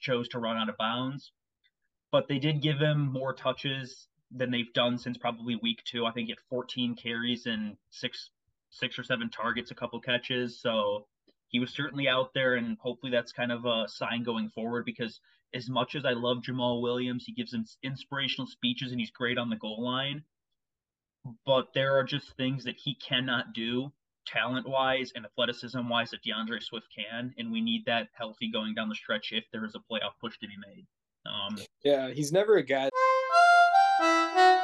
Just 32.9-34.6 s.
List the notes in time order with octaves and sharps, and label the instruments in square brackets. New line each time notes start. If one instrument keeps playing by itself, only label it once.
[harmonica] C5
F5
G5
E4
F#4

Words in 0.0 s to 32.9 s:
chose to run out of bounds. But they did give him more touches than they've done since probably week two. I think at 14 carries and six six or seven targets, a couple catches. So he was certainly out there, and hopefully that's kind of a sign going forward. Because as much as I love Jamaal Williams, he gives inspirational speeches and he's great on the goal line. But there are just things that he cannot do talent wise and athleticism wise that D'Andre Swift can, and we need that healthy going down the stretch if there is a playoff push to be made. Um, yeah, he's never a guy